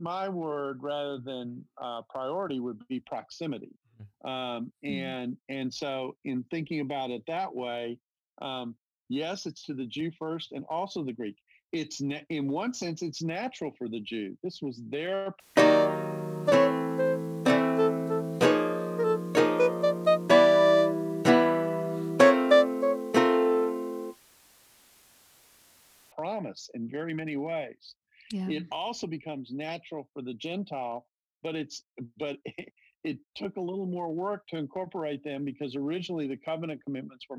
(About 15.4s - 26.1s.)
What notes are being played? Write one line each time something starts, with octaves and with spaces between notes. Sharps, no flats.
D#3 F#3 A#3 D#4 G4 D5
D5
E3 A3 C4 C#5
C5
E3 A3 C4 D5
A4
A4
F3 A#3 D#4 G#4 B4 C#5
A#4
A4
F3 A#3 D#4 G#4 A#4 C#5
B4
D5
D#5
E3 G3 B3 E4 D5
E3 G3 B3 E4
A3 C4 F4 A#4 C#5
D5
C#5
A3 C4 F4 A4 A#4